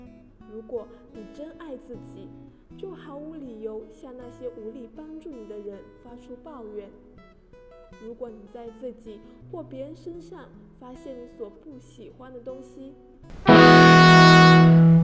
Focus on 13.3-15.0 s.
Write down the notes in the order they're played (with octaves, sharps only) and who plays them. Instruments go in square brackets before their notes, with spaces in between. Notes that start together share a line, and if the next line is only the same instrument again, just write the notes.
[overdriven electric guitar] E3 D#5 [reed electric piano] G#3 B3 E4 [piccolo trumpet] F#4